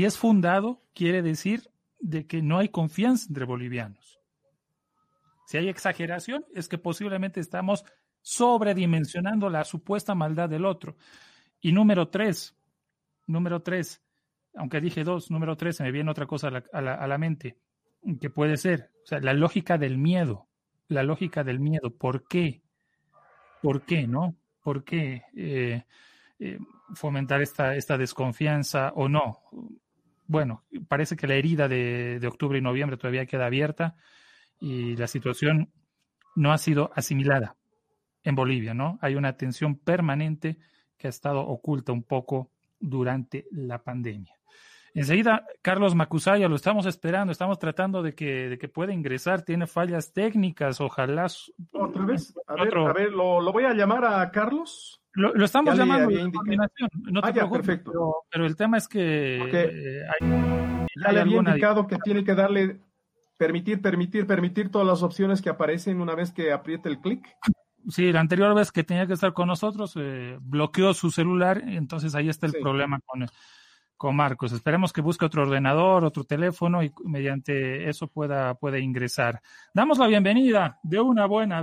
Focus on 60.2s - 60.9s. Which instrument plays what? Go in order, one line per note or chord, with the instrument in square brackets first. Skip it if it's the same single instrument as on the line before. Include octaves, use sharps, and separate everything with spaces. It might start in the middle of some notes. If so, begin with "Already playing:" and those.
Already playing: [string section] F2 E3 B3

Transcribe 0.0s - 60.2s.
es fundado, quiere decir de que no hay confianza entre bolivianos. Si hay exageración, es que posiblemente estamos sobredimensionando la supuesta maldad del otro. Y número tres, número tres, aunque dije dos, número tres, se me viene otra cosa a la, a la, mente, que puede ser, o sea, la lógica del miedo, la lógica del miedo. ¿Por qué? ¿Por qué, no? ¿Por qué eh, eh, fomentar esta, esta desconfianza o no? Bueno, parece que la herida de, octubre y noviembre todavía queda abierta y la situación no ha sido asimilada en Bolivia, ¿no? Hay una tensión permanente que ha estado oculta un poco durante la pandemia. Enseguida, Carlos Macusaya, lo estamos esperando, estamos tratando de que, de que pueda ingresar, tiene fallas técnicas, ojalá. ¿Otra vez? A ver, a ver lo, voy a llamar a Carlos. Lo, estamos llamando no ah, ya, perfecto. Pero, el tema es que eh,